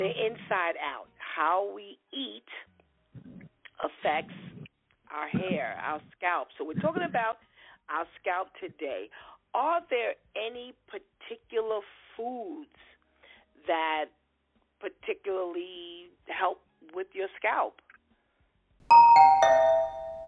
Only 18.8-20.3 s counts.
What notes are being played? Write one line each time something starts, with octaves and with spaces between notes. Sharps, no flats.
A#5
G5
E5